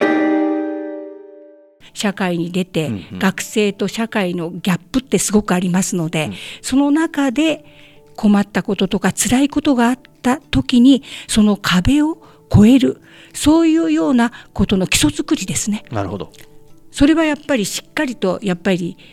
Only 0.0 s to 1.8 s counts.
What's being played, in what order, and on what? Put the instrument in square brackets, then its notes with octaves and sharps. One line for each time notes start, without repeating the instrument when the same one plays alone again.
[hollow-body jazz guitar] D#4 G4 G#4 D5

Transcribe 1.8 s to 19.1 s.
社会に出て、うんうん学生と社会のギャップってすごくありますので、うんその中で困ったこととか辛いことがあった時にその壁を越えるそういうようなことの基礎作りですね。なるほど。それはやっぱりしっかりとやっぱり